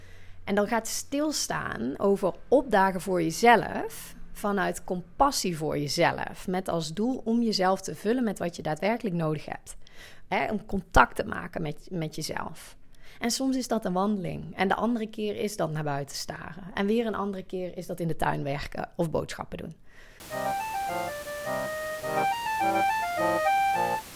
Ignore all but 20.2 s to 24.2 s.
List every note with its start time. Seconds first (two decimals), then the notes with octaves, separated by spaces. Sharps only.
20.31 C3 G3 D#5
20.45 G5
20.59 A5
20.74 G5
20.88 A2 F3 F5
21.07 D5
21.26 D5
21.45 C3 G3 D#5
22.02 C3 D#3 G3 D#5
22.17 G5
22.31 A#5
22.45 A5
22.60 A2 G3 G5
22.74 G5
22.89 A5
23.03 F5
23.17 A2 F3 D#5
23.45 G5
23.74 A#2 F3 A5